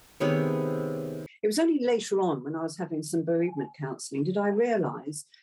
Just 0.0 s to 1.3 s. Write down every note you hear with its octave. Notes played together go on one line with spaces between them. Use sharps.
C3 D#3 G#3 B3 C#5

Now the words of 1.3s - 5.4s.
it was only later on when I was having some bereavement counselling did I realise